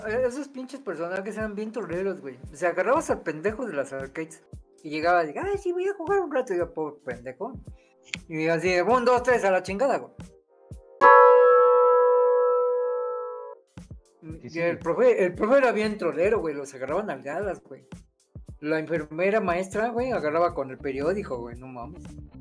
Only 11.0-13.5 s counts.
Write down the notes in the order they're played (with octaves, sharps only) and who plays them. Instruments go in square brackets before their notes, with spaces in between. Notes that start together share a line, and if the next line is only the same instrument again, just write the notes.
[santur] A4 B4 C#5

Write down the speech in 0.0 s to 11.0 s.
Esos pinches personajes eran bien troleros, güey. O sea, agarrabas al pendejo de las arcades y llegaba y ay, sí, voy a jugar un rato. Y yo, pobre pendejo. Y así, un, dos, tres, a la chingada, güey.